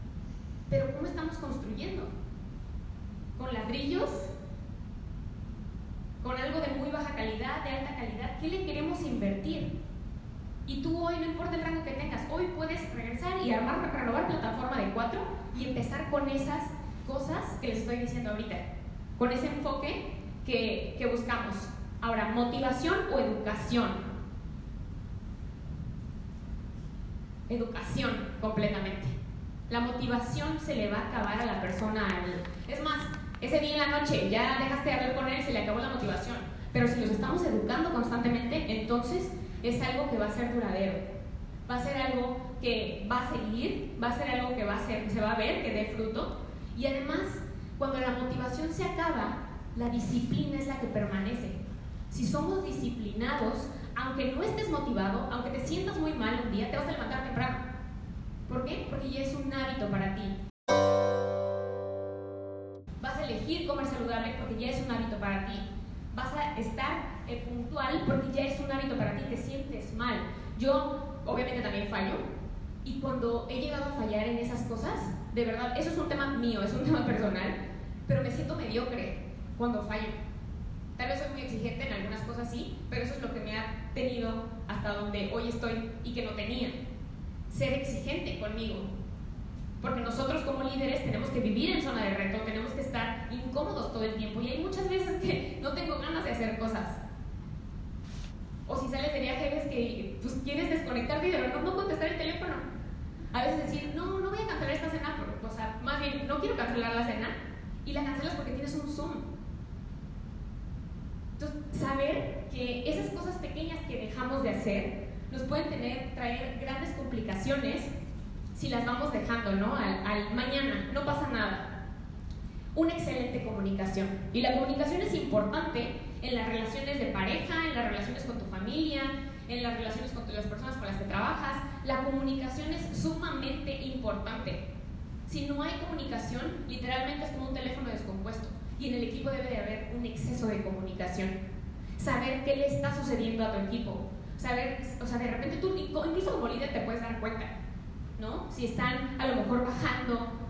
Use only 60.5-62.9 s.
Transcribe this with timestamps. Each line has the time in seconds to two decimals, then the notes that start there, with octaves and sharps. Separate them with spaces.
60.68 G2 D4 B4 C5 F#5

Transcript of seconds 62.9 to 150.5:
Vas a elegir comer saludable porque ya es un hábito para ti. Vas a estar eh, puntual porque ya es un hábito para ti, te sientes mal. Yo obviamente también fallo y cuando he llegado a fallar en esas cosas, de verdad, eso es un tema mío, es un tema personal, pero me siento mediocre cuando fallo. Tal vez soy muy exigente en algunas cosas, sí, pero eso es lo que me ha tenido hasta donde hoy estoy y que no tenía. Ser exigente conmigo. Porque nosotros como líderes tenemos que vivir en zona de reto, tenemos que estar incómodos todo el tiempo y hay muchas veces que no tengo ganas de hacer cosas. O si sales de viaje ves que pues, quieres desconectarte y de verdad no contestar el teléfono. A veces decir, no, no voy a cancelar esta cena, o sea, más bien, no quiero cancelar la cena y la cancelas porque tienes un Zoom entonces, saber que esas cosas pequeñas que dejamos de hacer nos pueden tener, traer grandes complicaciones si las vamos dejando, ¿no? Al, mañana, no pasa nada. Una excelente comunicación. Y la comunicación es importante en las relaciones de pareja, en las relaciones con tu familia, en las relaciones con las personas con las que trabajas. La comunicación es sumamente importante. Si no hay comunicación, literalmente es como un teléfono descompuesto. Y en el equipo debe de haber un exceso de comunicación. Saber qué le está sucediendo a tu equipo. Saber, o sea, de repente tú, incluso como líder, te puedes dar cuenta, ¿no? Si están a lo mejor bajando